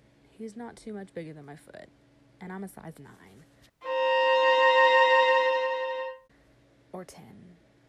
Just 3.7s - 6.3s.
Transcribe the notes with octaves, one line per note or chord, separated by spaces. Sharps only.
C5 A#5